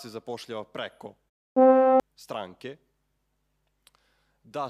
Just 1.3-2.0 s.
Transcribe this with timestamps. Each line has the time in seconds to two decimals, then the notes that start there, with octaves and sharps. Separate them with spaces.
1.57 C4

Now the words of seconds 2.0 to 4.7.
stranke, da